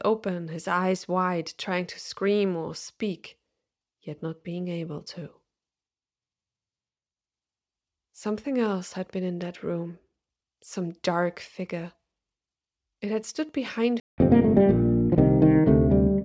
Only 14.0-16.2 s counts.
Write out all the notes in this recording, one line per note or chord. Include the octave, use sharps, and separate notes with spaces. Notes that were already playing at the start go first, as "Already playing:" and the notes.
G1 F2 C3 C4
A#3
A3
G3
A#1 A#2
F3
C2 C3 D#3
D#3
D2 C3 A3
G3